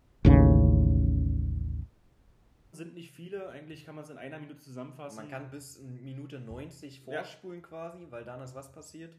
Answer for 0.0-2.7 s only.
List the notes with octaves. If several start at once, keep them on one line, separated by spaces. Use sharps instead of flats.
A1 D#2 C#3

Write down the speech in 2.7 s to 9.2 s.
Sind nicht viele, eigentlich kann man es in einer Minute zusammenfassen. Man kann bis Minute 90 vorspulen ja. quasi, weil dann ist was passiert.